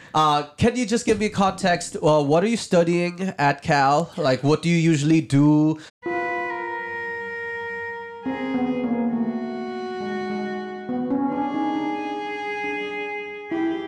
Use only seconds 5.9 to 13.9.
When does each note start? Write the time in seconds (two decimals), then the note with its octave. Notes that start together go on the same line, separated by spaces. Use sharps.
6.05 F4 B4
6.50 A#4
8.26 C4 G#4
8.54 B3
8.84 A#3
9.13 A3 F#4
10.01 G#3
10.30 G#3
10.89 B3
11.10 C#4
11.32 D4 G#4
11.54 D#4
11.76 D4
12.64 D4
13.51 E4 G4